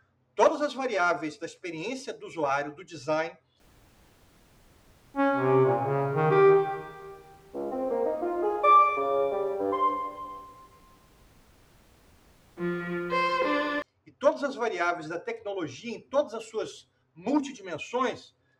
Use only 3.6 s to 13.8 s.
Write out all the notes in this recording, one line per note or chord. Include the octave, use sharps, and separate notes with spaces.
C#4
C3
A#2
C#3
D#3
G4
C#2
C4
A#3
D#4
F4
G#4
D6
C#3
G3
G2
C6
F3
C5
D4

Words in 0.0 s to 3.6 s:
todas as variáveis da experiência do usuário, do design